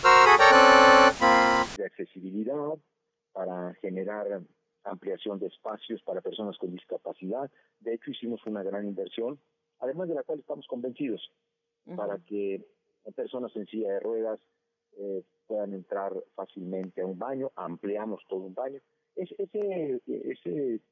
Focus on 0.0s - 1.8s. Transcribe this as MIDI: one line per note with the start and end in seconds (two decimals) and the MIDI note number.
0.04 0.25 66
0.04 0.25 70
0.04 0.25 72
0.04 0.25 88
0.04 0.25 89
0.26 0.35 66
0.26 0.35 68
0.26 0.35 69
0.26 0.35 83
0.26 0.35 87
0.39 0.51 69
0.39 0.51 70
0.39 0.51 73
0.39 0.51 74
0.39 0.51 79
0.39 0.51 82
0.52 1.08 60
0.52 1.08 61
0.52 1.08 69
0.52 1.08 74
0.52 1.08 90
1.21 1.62 58
1.21 1.62 60
1.21 1.62 65
1.21 1.62 83